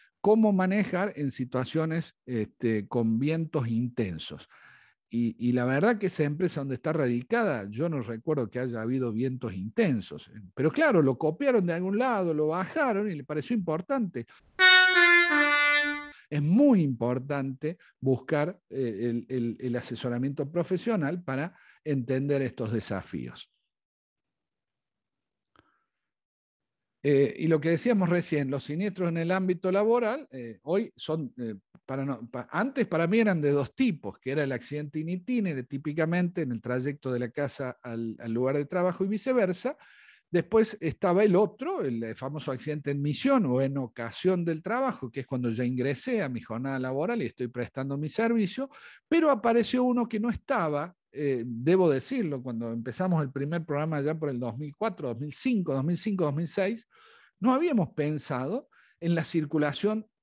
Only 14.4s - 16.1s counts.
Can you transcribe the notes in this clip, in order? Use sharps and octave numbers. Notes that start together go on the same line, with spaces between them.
F#4
F4
D4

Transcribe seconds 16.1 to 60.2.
Es muy importante buscar eh, el asesoramiento profesional para entender estos desafíos. Eh, y lo que decíamos recién, los siniestros en el ámbito laboral, eh, hoy son, eh, para antes para mí eran de dos tipos, que era el accidente in itinere, típicamente en el trayecto de la casa al, lugar de trabajo y viceversa. Después estaba el otro, el famoso accidente en misión o en ocasión del trabajo, que es cuando ya ingresé a mi jornada laboral y estoy prestando mi servicio, pero apareció uno que no estaba eh, debo decirlo, cuando empezamos el primer programa ya por el 2004, 2005, 2005, 2006, no habíamos pensado en la circulación